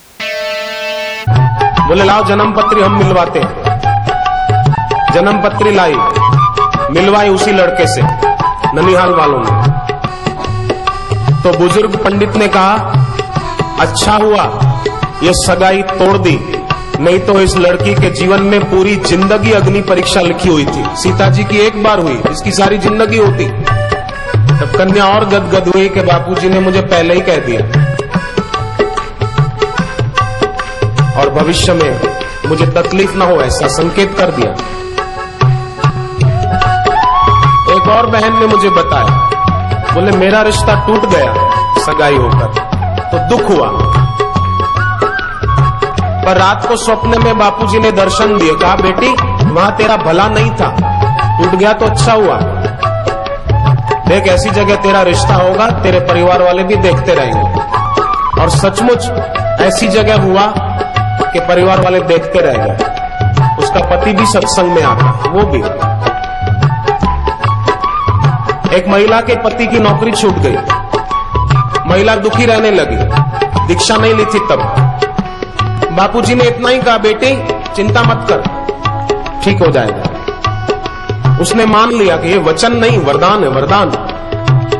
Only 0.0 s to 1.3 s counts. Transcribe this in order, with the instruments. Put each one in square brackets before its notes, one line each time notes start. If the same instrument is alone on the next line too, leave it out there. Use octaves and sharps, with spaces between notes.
[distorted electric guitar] A3 [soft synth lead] D#5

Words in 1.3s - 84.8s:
बोले, लाओ, जन्म पत्री हम मिलवाते हैं। जन्म पत्री लाई, मिलवाई उसी लड़के से, ननिहाल वालों ने। तो बुज़ुर्ग पंडित ने कहा अच्छा हुआ, ये सगाई तोड़ दी, नहीं तो इस लड़की के जीवन में पूरी ज़िंदगी अग्नि परीक्षा लिखी हुई थी। सीता जी की एक बार हुई, इसकी सारी ज़िंदगी होती। तब कन्या और गदगद हुई कि बापूजी ने मुझे पहले ही कह दिया। और भविष्य में मुझे तकलीफ़ ना हो, ऐसा संकेत कर दिया। एक और बहन ने मुझे बताया। बोले, मेरा रिश्ता टूट गया, सगाई होकर। तो दुख हुआ। पर रात को सपने में बापूजी ने दर्शन दिए। कहा, बेटी, वहाँ तेरा भला नहीं था। टूट गया तो अच्छा हुआ। देख ऐसी जगह तेरा रिश्ता होगा, तेरे परिवार वाले भी देखते रहेंगे। और सचमुच ऐसी जगह हुआ कि परिवार वाले देखते रह गए। उसका पति भी सत्संग में आता वो भी। एक महिला के पति की नौकरी छूट गई। महिला दुखी रहने लगी, दीक्षा नहीं ली थी तब। बापूजी ने इतना ही कहा, बेटी, चिंता मत कर, ठीक हो जाएगा। उसने मान लिया कि ये वचन नहीं, वरदान है, वरदान।